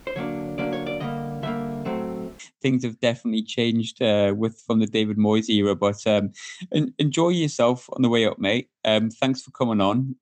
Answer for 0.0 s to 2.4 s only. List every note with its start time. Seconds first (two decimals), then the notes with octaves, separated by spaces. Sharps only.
0.07 C5
0.16 D3 F#3 A#3 D4 C#5
0.58 D3 F#3 A#3 D4 D5
0.73 C#5
0.87 D5
1.00 D3 G3 A#3 D#5
1.43 D3 G3 A#3 E5
1.85 A2 F#3 A3 C4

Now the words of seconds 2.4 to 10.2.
things have definitely changed uh, with from the David Moyes era. But um, enjoy yourself on the way up, mate. Um, thanks for coming on.